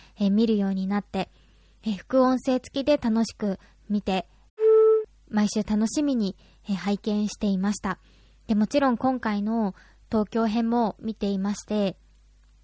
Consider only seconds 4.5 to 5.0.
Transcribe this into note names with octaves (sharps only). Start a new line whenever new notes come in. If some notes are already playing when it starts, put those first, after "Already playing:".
A4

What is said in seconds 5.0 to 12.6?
毎週楽しみに、え拝見していました。で、もちろん今回の東京編も見ていまして、